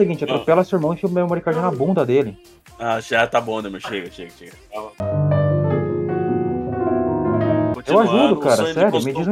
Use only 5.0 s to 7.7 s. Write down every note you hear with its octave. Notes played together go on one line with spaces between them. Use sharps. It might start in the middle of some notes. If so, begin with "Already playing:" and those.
Already playing: G2 D#5
D3
G2 D5
F3
A4
A#2 G#4
F3
F3 F#4
A#2
E2
C3
F#4
F4
E2 E4
D#3
A2 F4
E4
D#4
E3 E4